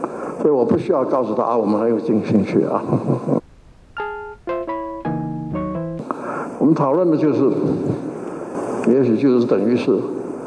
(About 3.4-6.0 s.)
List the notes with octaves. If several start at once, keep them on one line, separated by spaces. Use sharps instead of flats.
G#4 A5 F6
F4 C5 E5
E4 C#5 B5
C#3 E3 A#3 D#4 G#5
D#2 F#3 D#4 C#5 C#6
E3 E4 C5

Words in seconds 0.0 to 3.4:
所以我不需要告诉他，我们很有兴趣啊。